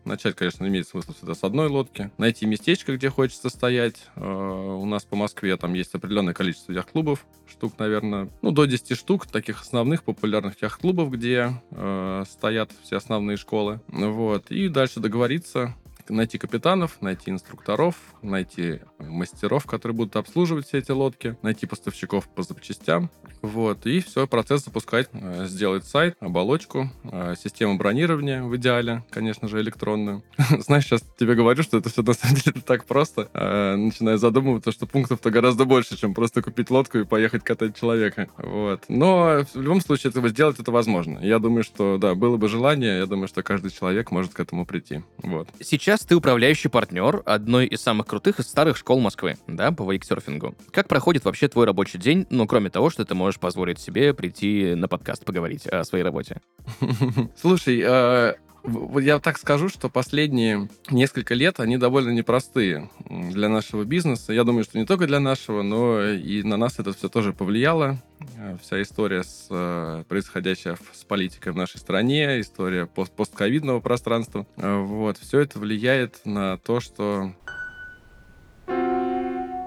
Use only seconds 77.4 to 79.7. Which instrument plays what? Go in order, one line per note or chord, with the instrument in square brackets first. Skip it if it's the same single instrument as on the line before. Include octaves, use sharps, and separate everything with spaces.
[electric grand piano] F#6
[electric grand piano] C4 F4 F#4 [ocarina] F#5